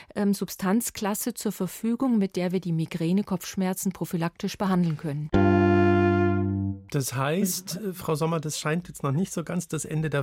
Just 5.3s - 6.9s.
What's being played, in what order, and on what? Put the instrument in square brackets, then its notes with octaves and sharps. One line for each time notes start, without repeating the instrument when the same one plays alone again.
[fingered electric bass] G2 [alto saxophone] F4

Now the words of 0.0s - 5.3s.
ähm, Substanzklasse zur Verfügung, mit der wir die Migräne-Kopfschmerzen prophylaktisch behandeln können.